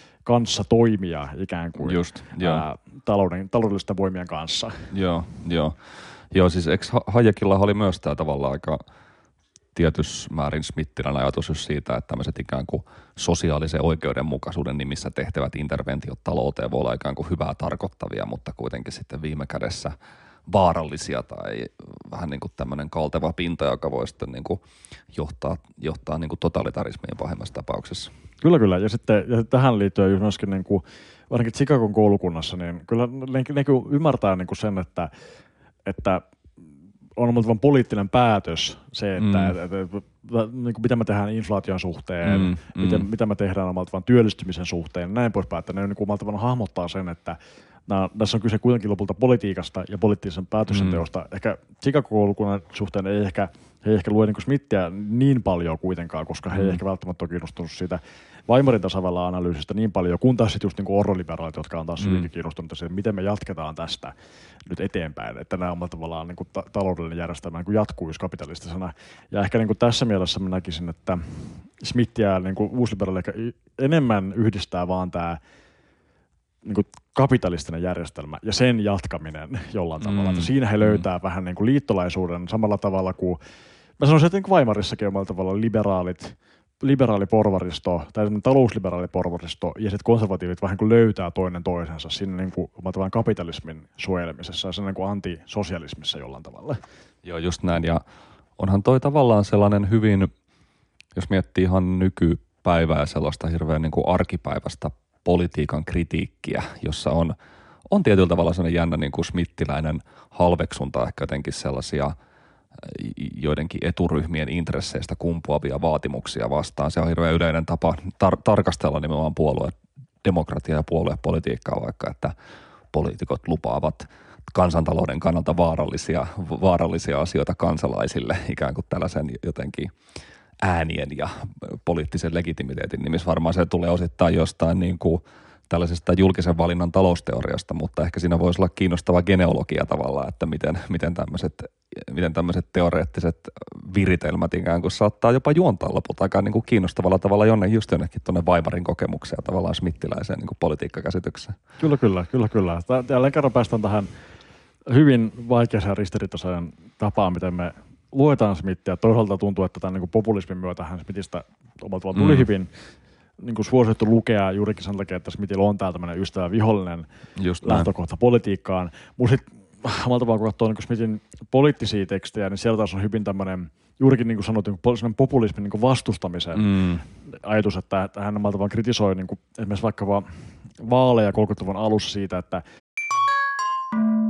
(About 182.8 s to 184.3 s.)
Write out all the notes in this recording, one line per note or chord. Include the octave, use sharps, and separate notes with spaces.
D7
C#6
G#6
C6
A3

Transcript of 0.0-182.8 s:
kanssa toimia ikään kuin Just, ää, talouden, taloudellisten voimien kanssa. Joo, joo. Joo, siis eikö Hayekilla oli myös tämä tavallaan aika tietyssä määrin Smittilän ajatus just siitä, että tämmöiset ikään kuin sosiaalisen oikeudenmukaisuuden nimissä tehtävät interventiot talouteen voi olla ikään kuin hyvää tarkoittavia, mutta kuitenkin sitten viime kädessä vaarallisia tai vähän niin kuin tämmöinen kalteva pinta, joka voi sitten niin kuin johtaa, johtaa niin kuin totalitarismiin pahimmassa tapauksessa. Kyllä, kyllä. Ja sitten ja tähän liittyen myöskin niin kuin, varsinkin Chicagon koulukunnassa, niin kyllä ne, ne ne ymmärtää niin kuin sen, että, että on ollut poliittinen päätös se, että mm. et, et, et, niin kuin mitä me tehdään inflaation suhteen, mm, mm. Miten, mitä me tehdään omalta työllistymisen suhteen, näin poispäin, että ne niin kuin omalta hahmottaa sen, että nämä, tässä on kyse kuitenkin lopulta politiikasta ja poliittisen päätöksenteosta. Mm. Ehkä Chicago-koulukunnan suhteen ei ehkä, he ei ehkä lue niin Smithia niin paljon kuitenkaan, koska he ei mm. ehkä välttämättä ole kiinnostunut siitä Weimarin tasavallan analyysistä niin paljon, kun taas sitten just niin orroliberaalit, jotka on taas mm. hyvinkin kiinnostuneita siitä, miten me jatketaan tästä nyt eteenpäin, että nämä on tavallaan niin kuin ta- taloudellinen järjestelmä niin kuin jatkuisi kapitalistisena. Ja ehkä niin kuin tässä mielessä mä näkisin, että Smithia niin kuin uusliberaali enemmän yhdistää vaan tämä niin kuin kapitalistinen järjestelmä ja sen jatkaminen jollain mm. tavalla. Että siinä he löytää mm. vähän niin kuin liittolaisuuden samalla tavalla kuin, mä sanoisin, että niin Weimarissakin omalla tavalla liberaalit, liberaaliporvaristo tai talousliberaaliporvaristo ja sitten konservatiivit vähän kuin löytää toinen toisensa siinä niin kuin tavallaan kapitalismin suojelemisessa ja sen niin kuin antisosialismissa jollain tavalla. Joo, just näin. Ja onhan toi tavallaan sellainen hyvin, jos miettii ihan nykypäivää sellaista hirveän niin kuin arkipäivästä politiikan kritiikkiä, jossa on, on tietyllä tavalla sellainen jännä niin kuin smittiläinen halveksunta ehkä jotenkin sellaisia joidenkin eturyhmien intresseistä kumpuavia vaatimuksia vastaan. Se on hirveän yleinen tapa tar- tarkastella nimenomaan puolue, demokratia ja puoluepolitiikkaa vaikka, että poliitikot lupaavat kansantalouden kannalta vaarallisia, vaarallisia asioita kansalaisille ikään kuin tällaisen jotenkin äänien ja poliittisen legitimiteetin nimissä. Varmaan se tulee osittain jostain niin kuin tällaisesta julkisen valinnan talousteoriasta, mutta ehkä siinä voisi olla kiinnostava genealogia tavallaan, että miten, miten, tämmöiset, miten tämmöiset teoreettiset viritelmät ikään kuin saattaa jopa juontaa lopulta aika niin kuin kiinnostavalla tavalla jonne, just jonnekin tuonne Vaimarin kokemuksia tavallaan smittiläiseen niin kuin politiikkakäsitykseen. Kyllä, kyllä, kyllä, kyllä. Jälleen kerran päästään tähän hyvin vaikeaseen ristiriitaiseen tapaan, miten me luetaan Smithia. Toisaalta tuntuu, että tämän niin kuin populismin myötä hän Smithistä omalla tavalla tuli mm. hyvin niin kuin suosittu lukea juurikin sen takia, että Smithillä on täällä tämmöinen ystävä vihollinen Just lähtökohta näin. politiikkaan. Mutta sitten omalla tavalla kun katsoo niin Smithin poliittisia tekstejä, niin siellä taas on hyvin tämmöinen, juurikin niin kuin sanottu, niin populismin niin kuin vastustamisen mm. ajatus, että, että hän omalla tavalla kritisoi niin kuin, esimerkiksi vaikka vaan vaaleja 30-luvun alussa siitä, että,